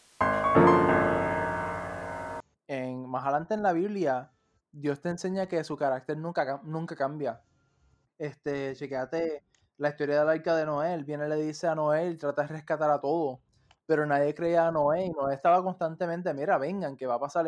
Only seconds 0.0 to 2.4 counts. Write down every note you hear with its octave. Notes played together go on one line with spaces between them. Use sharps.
G#1 C6
C#6
F#2 D3 F3 A#3
C6
G#1